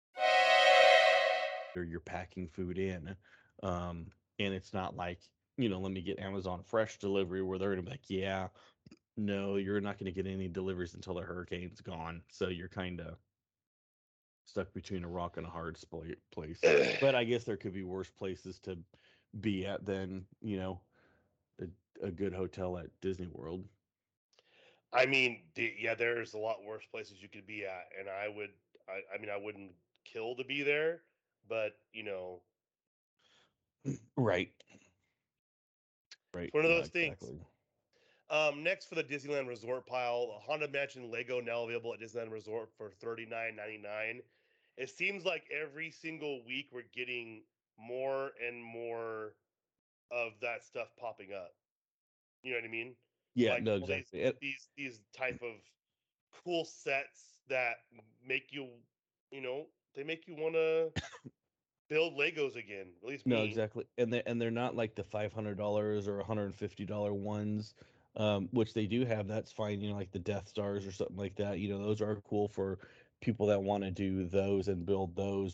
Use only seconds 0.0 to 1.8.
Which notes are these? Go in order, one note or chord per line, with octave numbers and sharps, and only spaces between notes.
C5 C#5 D#5 E5 F#5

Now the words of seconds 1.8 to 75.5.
or you're packing food in, um, and it's not like you know, let me get Amazon Fresh delivery where they're gonna be like, yeah, no, you're not gonna get any deliveries until the hurricane's gone. So you're kind of stuck between a rock and a hard place. but I guess there could be worse places to be at than you know a, a good hotel at Disney World. I mean, the, yeah, there's a lot worse places you could be at, and I would, I, I mean, I wouldn't kill to be there, but you know, Right. Right. one of yeah, those things. exactly. Um, next for the Disneyland Resort pile, Haunted Mansion Lego now available at Disneyland Resort for thirty nine ninety nine. It seems like every single week we're getting more and more of that stuff popping up. You know what I mean? Yeah, Like, no, exactly. It- These these type of cool sets that make you, you know, they make you want to build Legos again. At least me. No, exactly. And they and they're not like the five hundred dollars or hundred and fifty dollar ones, um, which they do have. That's fine. You know, like the Death Stars or something like that. You know, those are cool for people that want to do those and build those.